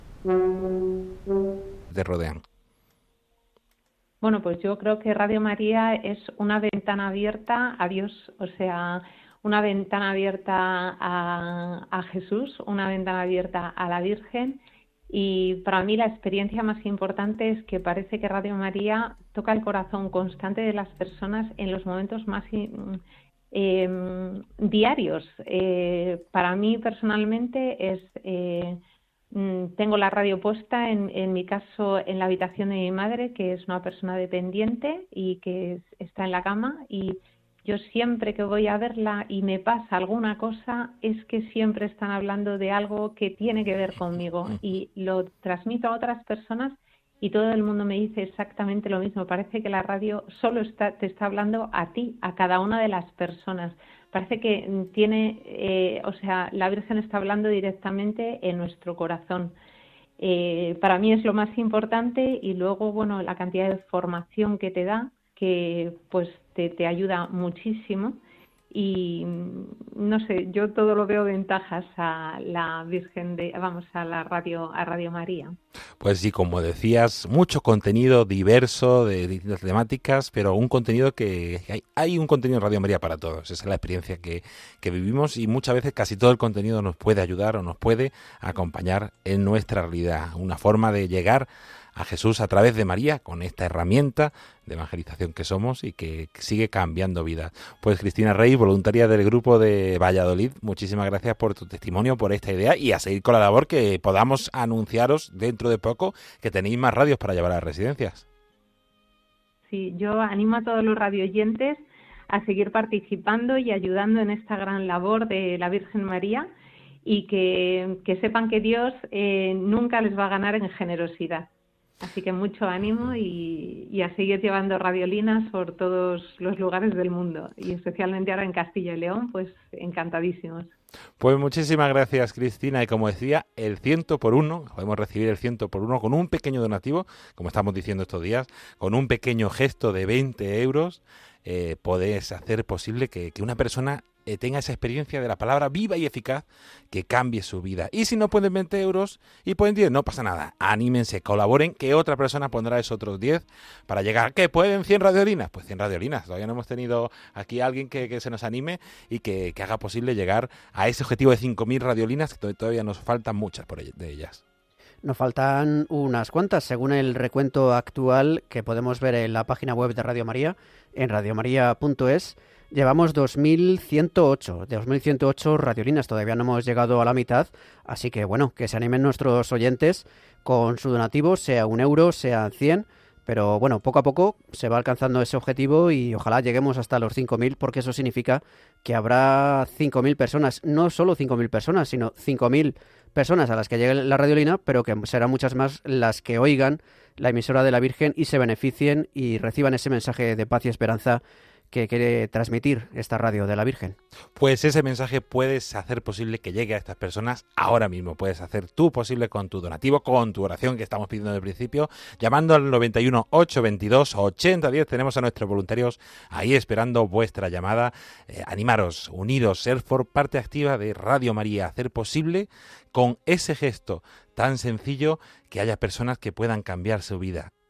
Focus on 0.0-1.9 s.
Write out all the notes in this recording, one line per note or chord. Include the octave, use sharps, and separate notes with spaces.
F#3
F#3
G3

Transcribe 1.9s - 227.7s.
te rodean? Bueno, pues yo creo que Radio María es una ventana abierta a Dios, o sea, una ventana abierta a, Jesús, una ventana abierta a la Virgen. Y para mí la experiencia más importante es que parece que Radio María toca el corazón constante de las personas en los momentos más eh, diarios. Eh, para mí personalmente es eh, tengo la radio puesta, en, en, mi caso, en la habitación de mi madre, que es una persona dependiente y que está en la cama. Y yo siempre que voy a verla y me pasa alguna cosa, es que siempre están hablando de algo que tiene que ver conmigo. Y lo transmito a otras personas y todo el mundo me dice exactamente lo mismo. Parece que la radio solo está, te está hablando a ti, a cada una de las personas parece que tiene, eh, o sea, la Virgen está hablando directamente en nuestro corazón. Eh, para mí es lo más importante y luego, bueno, la cantidad de formación que te da, que pues te, te ayuda muchísimo. Y no sé, yo todo lo veo ventajas a la Virgen de, vamos, a la radio, a Radio María. Pues sí, como decías, mucho contenido diverso de distintas temáticas, pero un contenido que hay, hay un contenido en Radio María para todos. Esa es la experiencia que, que vivimos y muchas veces casi todo el contenido nos puede ayudar o nos puede acompañar en nuestra realidad. Una forma de llegar a Jesús a través de María con esta herramienta de evangelización que somos y que sigue cambiando vidas. Pues Cristina Rey, voluntaria del grupo de Valladolid, muchísimas gracias por tu testimonio, por esta idea y a seguir con la labor que podamos anunciaros dentro de poco que tenéis más radios para llevar a las residencias. Sí, yo animo a todos los radioyentes a seguir participando y ayudando en esta gran labor de la Virgen María y que, que sepan que Dios eh, nunca les va a ganar en generosidad. Así que mucho ánimo y, y, a seguir llevando radiolinas por todos los lugares del mundo y especialmente ahora en Castilla y León, pues encantadísimos. Pues muchísimas gracias Cristina y como decía, el ciento por uno, podemos recibir el ciento por uno con un pequeño donativo, como estamos diciendo estos días, con un pequeño gesto de 20 euros, eh, podés hacer posible que, que una persona tenga esa experiencia de la palabra viva y eficaz que cambie su vida. Y si no pueden 20 euros y pueden 10, no pasa nada. Anímense, colaboren, que otra persona pondrá esos otros 10 para llegar. ¿Qué pueden 100 radiolinas? Pues 100 radiolinas. Todavía no hemos tenido aquí a alguien que, se nos anime y que, que, haga posible llegar a ese objetivo de 5.000 radiolinas, que todavía nos faltan muchas por de ellas. Nos faltan unas cuantas, según el recuento actual que podemos ver en la página web de Radio María, en radiomaria.es. Llevamos 2.108, 2.108 radiolinas, todavía no hemos llegado a la mitad, así que bueno, que se animen nuestros oyentes con su donativo, sea un euro, sea 100, pero bueno, poco a poco se va alcanzando ese objetivo y ojalá lleguemos hasta los 5.000 porque eso significa que habrá 5.000 personas, no solo 5.000 personas, sino 5.000 personas a las que llegue la radiolina, pero que serán muchas más las que oigan la emisora de la Virgen y se beneficien y reciban ese mensaje de paz y esperanza que quiere transmitir esta radio de la Virgen. Pues ese mensaje puedes hacer posible que llegue a estas personas ahora mismo. Puedes hacer tú posible con tu donativo, con tu oración que estamos pidiendo el principio, llamando al 91 822 8010. Tenemos a nuestros voluntarios ahí esperando vuestra llamada. Eh, animaros, uniros, ser por parte activa de Radio María, hacer posible con ese gesto tan sencillo que haya personas que puedan cambiar su vida.